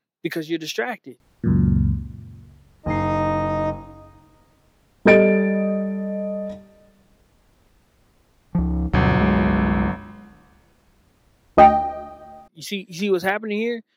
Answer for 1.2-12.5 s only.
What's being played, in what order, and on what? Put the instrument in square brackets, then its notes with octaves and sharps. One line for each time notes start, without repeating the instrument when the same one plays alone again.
[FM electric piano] C#2 F#2 A#2
[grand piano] F#1 C7 [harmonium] D#4 D#5
[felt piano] G3 A4 D#5 A6 D7
[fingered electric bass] C#2 F3
[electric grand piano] G1 F#3 [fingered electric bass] D2 B2
[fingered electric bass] C2 G#3
[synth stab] D2 D#5 G5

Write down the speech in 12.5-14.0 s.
You see, you see what's happening here?